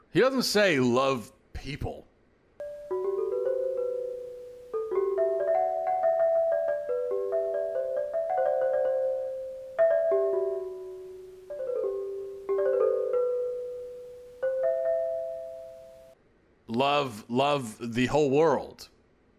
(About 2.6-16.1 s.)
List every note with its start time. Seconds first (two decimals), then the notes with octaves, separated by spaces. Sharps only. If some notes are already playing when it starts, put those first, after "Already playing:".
Already playing: D5
2.91 F#4
3.04 G4
3.18 A4
3.32 B4
3.46 C5
3.77 B4
4.74 A4
4.91 F#4
4.95 G4
5.18 E5
5.40 D5
5.48 E5
5.55 F#5
5.87 F#5
6.03 E5
6.20 E5
6.35 E5
6.52 D5
6.68 D5
6.89 B4
7.11 G4
7.32 E5
7.54 D5
7.75 C5
7.96 D5
8.13 E5
8.30 F#5
8.38 C5
8.46 D5
8.61 C5
8.73 D5
8.85 C5
9.79 E5
9.91 D5
10.11 G4
10.33 F#4
11.50 D5
11.59 C5
11.67 B4
11.76 A4
11.83 G4
12.49 G4
12.58 D5
12.66 C5
12.73 B4
12.80 A4
13.13 B4
14.43 C5
14.63 E5
14.85 E5